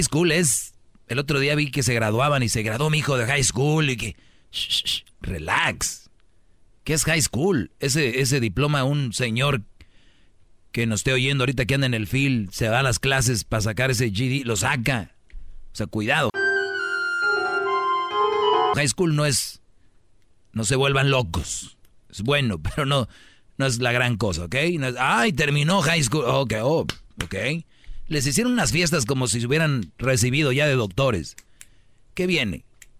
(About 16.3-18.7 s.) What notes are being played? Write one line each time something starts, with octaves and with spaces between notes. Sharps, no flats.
F4 G4 G6
F#6
F#6
F6
G#4
G4
F#4
F4 G4
C6
G#4
A4
G#4
A4 B5
F#4 G#4 C6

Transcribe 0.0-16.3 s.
school es. El otro día vi que se graduaban y se graduó mi hijo de high school y que. relax. ¿Qué es high school? Ese, ese diploma, un señor que nos esté oyendo ahorita que anda en el field, se va a las clases para sacar ese GD, lo saca. O sea, cuidado,